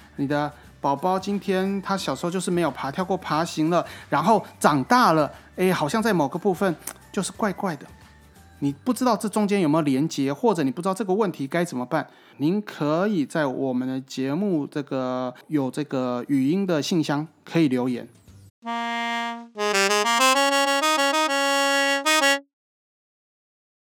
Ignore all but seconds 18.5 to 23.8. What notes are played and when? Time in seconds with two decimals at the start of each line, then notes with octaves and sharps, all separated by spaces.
18.65 A#3
19.58 G#3
19.73 G3
19.89 G#3
20.05 A#3
20.20 C4
20.35 C#4
20.50 C#4
20.66 C#4
20.82 D#4
20.97 C#4
21.13 D#4
21.28 C#4
22.06 D#4
22.21 C#4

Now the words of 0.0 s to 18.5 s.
你的宝宝今天他小时候就是没有爬跳过爬行了，然后长大了，哎，好像在某个部分就是怪怪的。你不知道这中间有没有连接，或者你不知道这个问题该怎么办？您可以在我们的节目这个有这个语音的信箱可以留言，